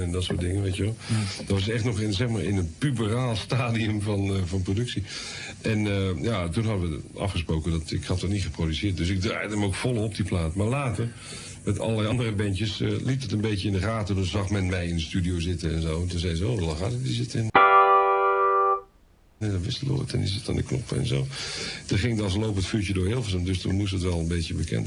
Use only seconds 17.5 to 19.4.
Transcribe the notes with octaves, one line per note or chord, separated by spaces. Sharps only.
G4 B4 D5 E5 F5